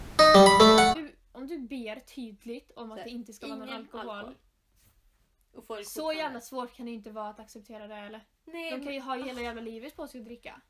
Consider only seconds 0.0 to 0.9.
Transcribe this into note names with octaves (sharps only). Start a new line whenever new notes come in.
D#4
G3
B5
A3
F#5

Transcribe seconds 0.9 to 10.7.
du, om du ber tydligt om att Så här, det inte ska vara någon ingen alkohol. Och folk Så jävla svårt kan det inte vara att acceptera det eller? Nej, De kan ju ha hela jävla livet på sig att dricka.